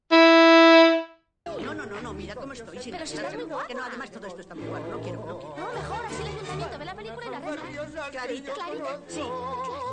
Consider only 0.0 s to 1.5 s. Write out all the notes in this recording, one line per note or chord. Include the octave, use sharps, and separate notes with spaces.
E4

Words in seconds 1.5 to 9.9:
No, no, no, no. Mira cómo estoy. sin Pero si estás muy guapa. Que no, además todo esto está muy guapo. No quiero, no quiero. No, mejor, así el ayuntamiento ve la película y la arregla. Clarita. Clarita, sí.